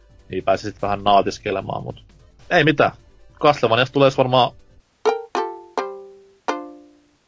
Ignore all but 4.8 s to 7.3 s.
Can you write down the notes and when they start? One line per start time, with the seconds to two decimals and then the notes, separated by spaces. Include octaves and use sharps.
5.05 A4 A#4 G5
5.35 F4 G4 A4
5.78 G3 C5
6.48 D4 F4 C5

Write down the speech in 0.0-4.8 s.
Niin pääsisit vähän naatiskelemaan, mutta ei mitään. Castlevaniasta tulee varmaan